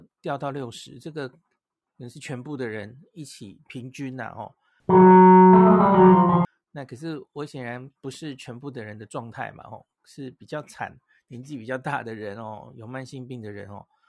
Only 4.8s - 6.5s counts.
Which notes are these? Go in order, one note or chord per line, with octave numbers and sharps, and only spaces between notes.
F#3
A3
G#3
G3
F#3
F3
F3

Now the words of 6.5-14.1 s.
那可是我显然不是全部的人的状态嘛，哦，是比较惨，年纪比较大的人哦，有慢性病的人哦，